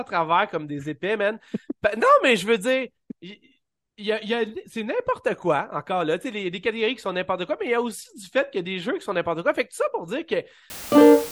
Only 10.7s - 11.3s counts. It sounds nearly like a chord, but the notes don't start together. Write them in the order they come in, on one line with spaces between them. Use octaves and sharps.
D5 D4 C5 A#4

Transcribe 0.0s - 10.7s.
travers comme des épées, man. Ben, non, mais je veux dire, il y a, y a, c'est n'importe quoi, encore là. Tu sais, les, des catégories qui sont n'importe quoi, mais il y a aussi du fait qu'il y a des jeux qui sont n'importe quoi. Fait que tout ça pour dire que